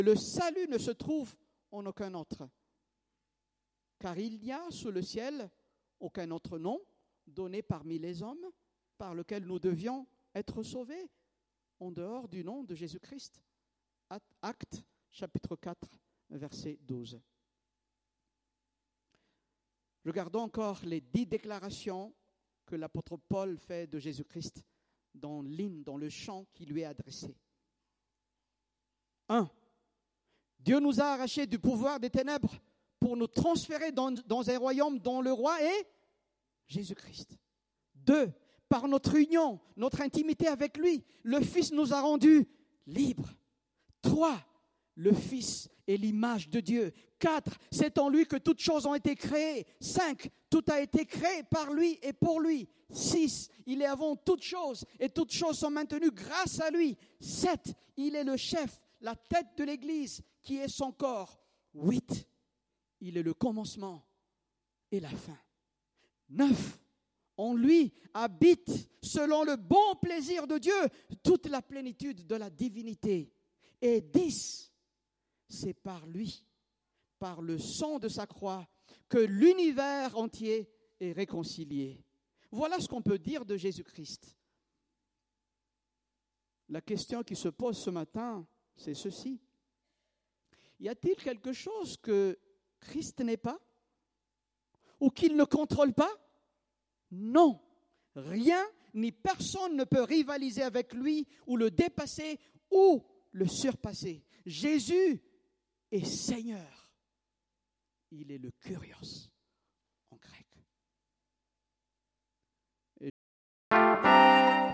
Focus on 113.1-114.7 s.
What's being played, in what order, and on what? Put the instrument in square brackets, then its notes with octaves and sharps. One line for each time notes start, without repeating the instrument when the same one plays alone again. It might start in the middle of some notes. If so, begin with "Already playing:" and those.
[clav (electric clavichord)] A3 F4 G4
[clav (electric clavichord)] G3 D4 E5 [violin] C4 A#5